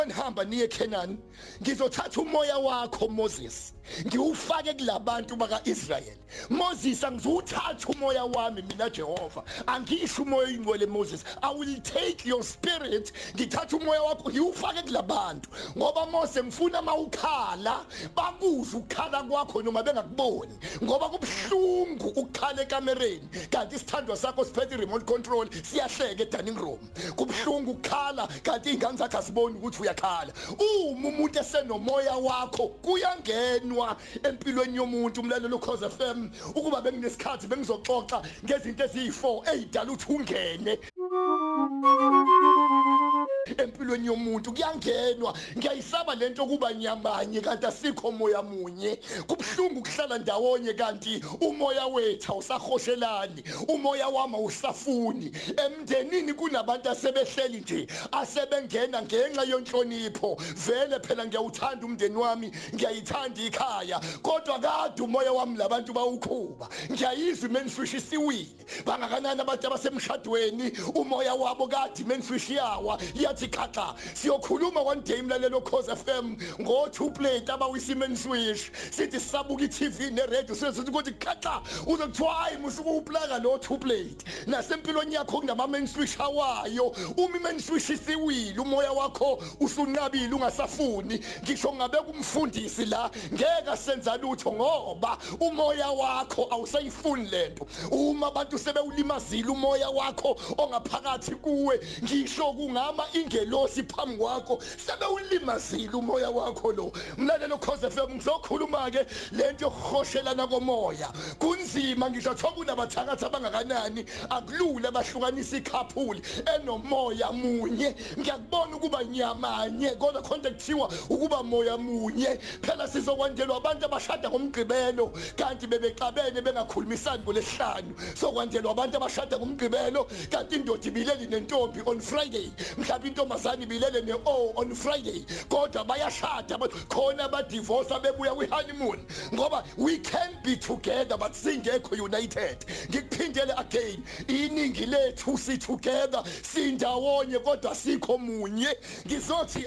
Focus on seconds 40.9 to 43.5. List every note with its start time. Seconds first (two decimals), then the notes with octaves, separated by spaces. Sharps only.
40.96 F#4
41.09 F#4 D6
41.24 D#4
41.39 D#4
41.53 C#4
41.68 C#4
41.82 C5 C#6
41.96 C#4 D6
42.10 F#4 C#6
42.24 F#4 C6
42.39 D4 C6
42.54 D4
42.68 C#4
42.82 C#4
42.96 D4
43.11 D4
43.25 C#5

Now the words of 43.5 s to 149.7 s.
empilweni yomuntu. Kuyangenwa. Ngiyayisaba lento kuba nyamanye kanti asikho moya munye. Kubhlungu ukuhlala ndawonye kanti umoya wethu awusahoshelani umoya wami awusafuni. Emndenini kunabantu asebehleli nje asebengena ngenxa yonhlonipho. Vele phela ngiyawuthanda umndeni wami ngiyayithanda ikhaya. Kodwa kade umoya wami labantu bawukhuba. Ngiyayizwa imenswish isiwile. Bangakanani abantu abasemshadweni? Umoya wabo kade imenswish yawa yathi khaxa siyokhuluma one day imlalelo cause FM ngo two plate abawisa imenswish sithi sisabuka iTV neRadio sithi ukuthi khaxa uzokuthiwa hayi musuku uplaka lo two plate. Nasempilweni yakho kunama menswish awayo uma imenswish isiwile umoya wakho usunqabile ungasafuni. Ngisho ngabe kumfundisi la ngeke senza lutho ngoba umoya wakho awusayifuni lento. Uma abantu sebewulimazile umoya wakho ongaphakathi kuwe. Ngisho kungama ingelosi phambi kwakho. Sebewulimazile umoya wakho lo. Mlalelo cause FM ngizokhuluma ke lento yokuhoshelana komoya. Kunzima ngisho thoba kunabathakathi abangakanani. Akulula bahlukanisa ikhaphuli enomoya munye. Ngiyakubona ukuba nyamanye kodwa khonto kuthiwa ukuba moya munye. Phela sizokwandelwa abantu abashada ngomgqibelo kanti bebexabene bengakhulumisani ngolesihlanu sokwandelwa abantu abashada ngomgqibelo kanti indoda ibileli nentombi on friday. Mhlawumbe intombazane ibilele ne-o on friday. Kodwa bayashada khona abadivorce bebuya kwi-honeymoon. Ngoba we can be together but singekho united. Ngikuphindele again iningi lethu si-together sindawonye kodwa sikho munye. Ngizothi